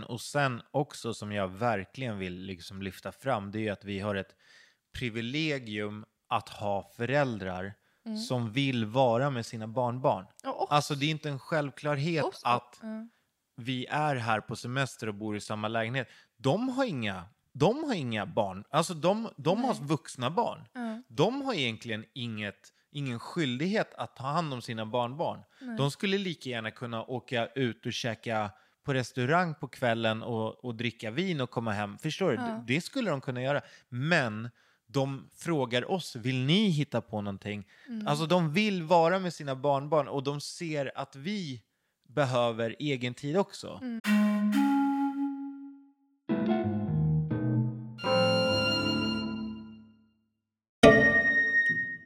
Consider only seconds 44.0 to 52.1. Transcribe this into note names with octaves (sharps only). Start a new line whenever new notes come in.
G#3
C#4
G3 A3 B3 E4
F4 E5 F#5
G#2
D#2
B2 A3 D#4
A2 F3 G3 C4 A4 F6
D2 G#2 E4
A3 C#4 D5 A#6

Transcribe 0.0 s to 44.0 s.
Och sen också som jag verkligen vill liksom lyfta fram, det är ju att vi har ett privilegium att ha föräldrar som vill vara med sina barnbarn. Oss. Alltså det är inte en självklarhet Oss, att vi är här på semester och bor i samma lägenhet. De har inga, de har inga barn. Alltså de, de har vuxna barn. De har egentligen inget, ingen skyldighet att ta hand om sina barnbarn. De skulle lika gärna kunna åka ut och käka på restaurang på kvällen och, och dricka vin och komma hem. Förstår du? Det- Det skulle de kunna göra. Men de frågar oss, vill ni hitta på någonting? Alltså de vill vara med sina barnbarn och de ser att vi behöver egen tid också.